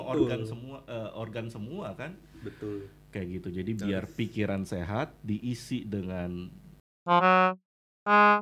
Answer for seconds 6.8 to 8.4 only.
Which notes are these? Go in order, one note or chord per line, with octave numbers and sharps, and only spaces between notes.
F3
F#3
G#3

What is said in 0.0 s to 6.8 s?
Betul. organ semua eh, organ semua kan. betul Kayak gitu. Jadi biar pikiran sehat diisi dengan